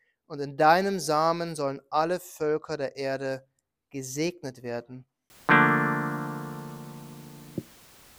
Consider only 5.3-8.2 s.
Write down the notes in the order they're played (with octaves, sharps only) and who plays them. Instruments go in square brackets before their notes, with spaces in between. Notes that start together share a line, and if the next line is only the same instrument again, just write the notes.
[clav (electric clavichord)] D3 F3 A3 A#3 D4